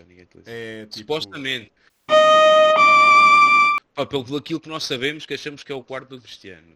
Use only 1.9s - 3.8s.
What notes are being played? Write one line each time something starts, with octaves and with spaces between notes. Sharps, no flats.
D#5
D6